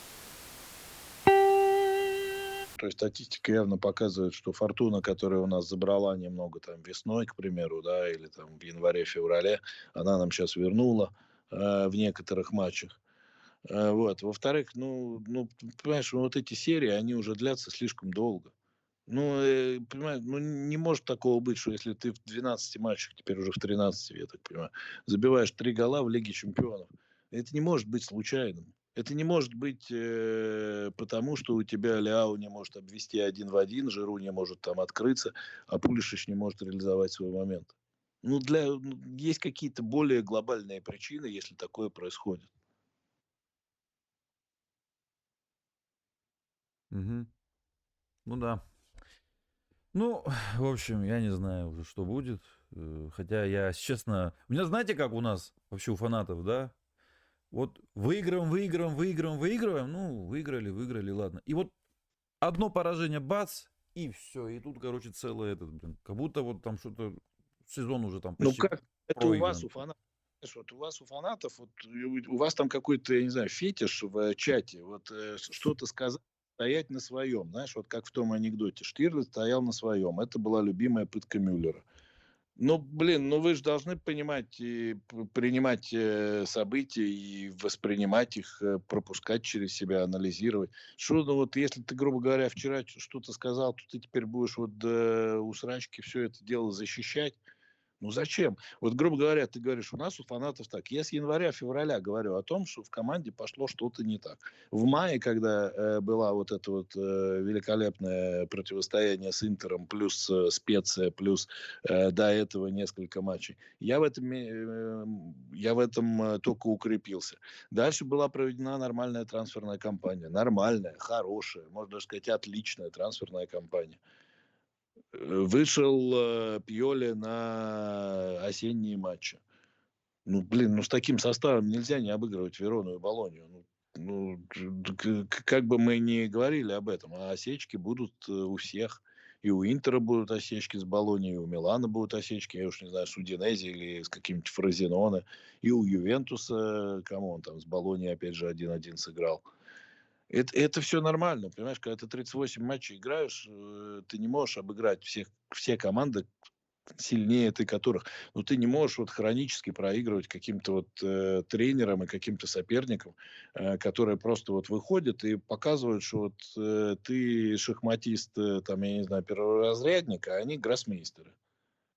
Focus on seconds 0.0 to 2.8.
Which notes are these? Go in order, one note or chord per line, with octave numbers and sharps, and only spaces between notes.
G4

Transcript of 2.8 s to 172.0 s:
То есть статистика явно показывает, что Фортуна, которая у нас забрала немного там весной, к примеру, да, или там в январе-феврале, она нам сейчас вернула э, в некоторых матчах. Э, вот. Во-вторых, ну, ну, понимаешь, вот эти серии, они уже длятся слишком долго. Ну, э, понимаешь, ну, не может такого быть, что если ты в 12 матчах, теперь уже в 13, я так понимаю, забиваешь три гола в Лиге Чемпионов, это не может быть случайным. Это не может быть э, потому, что у тебя Ляо не может обвести один в один, Жиру не может там открыться, а Пулишич не может реализовать свой момент. Ну, для, ну, есть какие-то более глобальные причины, если такое происходит. Угу. Ну да. Ну, в общем, я не знаю уже, что будет. Э, хотя я, честно... У меня знаете, как у нас вообще у фанатов, да? Вот выиграем, выиграем, выиграем, выигрываем. Ну, выиграли, выиграли, ладно. И вот одно поражение, бац, и все. И тут, короче, целый этот, блин. Как будто вот там что-то сезон уже там ну почти Ну как? Это проигран. у вас, у фанатов. Вот у вас у фанатов, вот у вас там какой-то, я не знаю, фетиш в чате, вот э, что-то сказать, стоять на своем, знаешь, вот как в том анекдоте, Штирлиц стоял на своем, это была любимая пытка Мюллера. Ну, блин, ну вы же должны понимать и принимать э, события и воспринимать их, э, пропускать через себя, анализировать. Что, ну вот если ты, грубо говоря, вчера что-то сказал, то ты теперь будешь вот э, у срачки все это дело защищать. Ну зачем? Вот, грубо говоря, ты говоришь, у нас у фанатов так. Я с января-февраля говорю о том, что в команде пошло что-то не так. В мае, когда э, была вот это вот э, великолепное противостояние с Интером, плюс э, специя, плюс э, до этого несколько матчей, я в этом, э, я в этом э, только укрепился. Дальше была проведена нормальная трансферная кампания. Нормальная, хорошая, можно даже сказать, отличная трансферная кампания вышел э, Пьоли на осенние матчи. Ну, блин, ну с таким составом нельзя не обыгрывать Верону и Болонию. Ну, ну, как бы мы ни говорили об этом, а осечки будут э, у всех. И у Интера будут осечки с Болонией, и у Милана будут осечки, я уж не знаю, с Удинези или с каким-нибудь Фразеноне. И у Ювентуса, кому он там, с Болонией опять же 1-1 сыграл. Это, это все нормально, понимаешь, когда ты 38 матчей играешь, э, ты не можешь обыграть всех, все команды, сильнее ты которых. Но ты не можешь вот хронически проигрывать каким-то вот э, тренерам и каким-то соперникам, э, которые просто вот выходят и показывают, что вот э, ты шахматист, э, там, я не знаю, перворазрядник, а они гроссмейстеры.